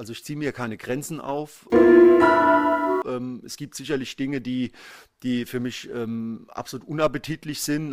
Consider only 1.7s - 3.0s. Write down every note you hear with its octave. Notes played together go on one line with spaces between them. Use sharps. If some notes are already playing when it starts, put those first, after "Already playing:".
A#3 B3 E4 F4
D4 E5 B5 F6
F#4